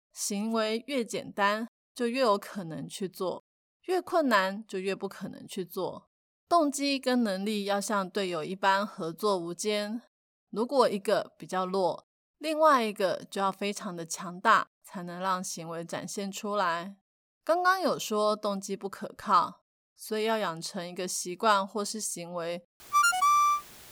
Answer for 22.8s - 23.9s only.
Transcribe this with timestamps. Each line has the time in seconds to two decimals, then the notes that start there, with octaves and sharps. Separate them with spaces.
22.94 D6
23.03 F6
23.12 F#5
23.21 D6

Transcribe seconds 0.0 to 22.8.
行为越简单，就越有可能去做；越困难，就越不可能去做。动机跟能力要像队友一般合作无间。如果一个比较弱，另外一个就要非常的强大，才能让行为展现出来。刚刚有说动机不可靠，所以要养成一个习惯或是行为，